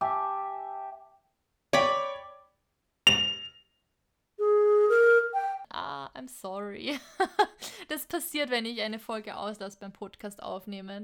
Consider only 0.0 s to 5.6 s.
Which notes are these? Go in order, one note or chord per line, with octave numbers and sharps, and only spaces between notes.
G4 E5 G#5 A5
C#5 D5 G5 B5
F7
G#4
A#4
G5